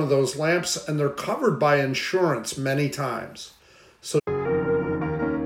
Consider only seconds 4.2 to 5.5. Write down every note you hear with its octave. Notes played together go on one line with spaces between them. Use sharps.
F#1 G#4
F2 D#3 A#4
F#1
F2 D#3
D#2 A#4
D#3 A#3 C#4 A#4